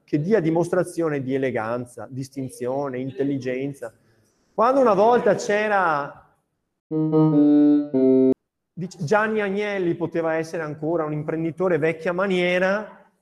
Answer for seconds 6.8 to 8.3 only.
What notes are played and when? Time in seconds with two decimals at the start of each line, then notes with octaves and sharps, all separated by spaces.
6.91 D#3
7.12 D#3
7.32 D3
7.94 C3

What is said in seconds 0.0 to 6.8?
che dia dimostrazione di eleganza, distinzione, intelligenza. Quando una volta c'era